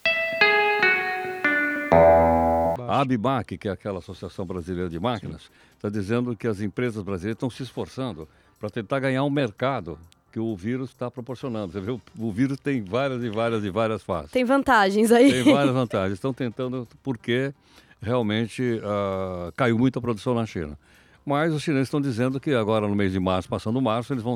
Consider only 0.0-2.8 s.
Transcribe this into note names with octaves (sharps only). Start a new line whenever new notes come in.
E5
G#4
F#4
D4
E2